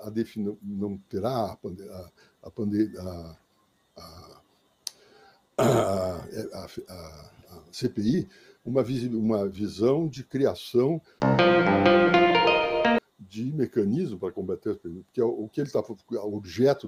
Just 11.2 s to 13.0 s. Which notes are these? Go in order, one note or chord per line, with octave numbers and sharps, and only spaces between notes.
C2
F3
G2
F3
F4
A#4
D#5
A#3